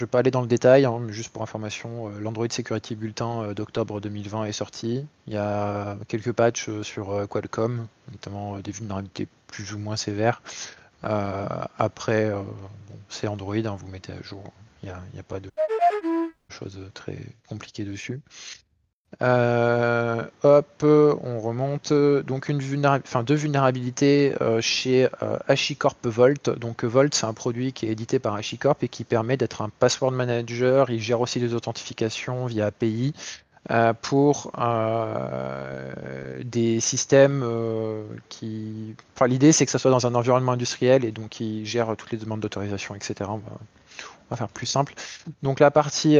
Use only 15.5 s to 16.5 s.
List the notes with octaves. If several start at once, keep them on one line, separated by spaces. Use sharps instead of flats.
D#5
A4
F5
G#4
E4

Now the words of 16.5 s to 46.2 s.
choses très compliquées dessus. Euh, hop, on remonte. Donc une enfin, deux vulnérabilités euh, chez euh, HashiCorp Vault. Donc Vault, c'est un produit qui est édité par HashiCorp et qui permet d'être un password manager. Il gère aussi les authentifications via API pour des systèmes qui. Enfin, l'idée, c'est que ça soit dans un environnement industriel et donc il gère toutes les demandes d'autorisation, etc on va faire plus simple. Donc la partie